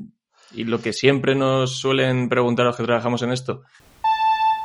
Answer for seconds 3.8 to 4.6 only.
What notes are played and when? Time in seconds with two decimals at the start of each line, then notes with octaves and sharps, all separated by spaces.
4.04 A5